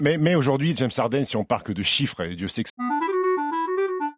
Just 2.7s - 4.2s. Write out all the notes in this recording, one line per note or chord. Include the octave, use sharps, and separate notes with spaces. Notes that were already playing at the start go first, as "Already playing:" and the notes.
B3
D4
E4
G4
F#4
F#4
D4
E4
F#4
G4
F#4
D4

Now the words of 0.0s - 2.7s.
mais, mais aujourd'hui, James Harden, si on part que de chiffres, et Dieu sait que